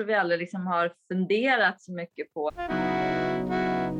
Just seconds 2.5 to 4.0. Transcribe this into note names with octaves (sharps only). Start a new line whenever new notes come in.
F4
C#3 F#3 B3 D#4 E4 F#4
E4 F#4